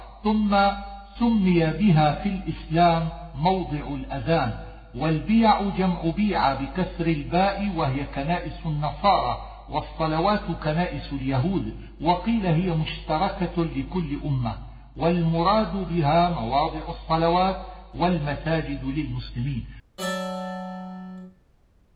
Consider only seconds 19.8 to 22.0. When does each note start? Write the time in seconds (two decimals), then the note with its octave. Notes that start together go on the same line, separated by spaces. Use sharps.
19.98 F#3 D5 E5 A5